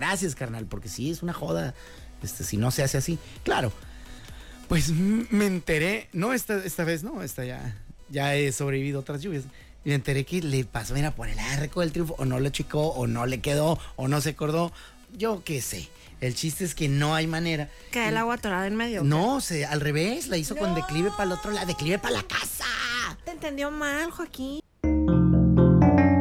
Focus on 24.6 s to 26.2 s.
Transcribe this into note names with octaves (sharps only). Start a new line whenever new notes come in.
D2 D#4
C3 F3
D2
C3 F3
F#2 D4
C#4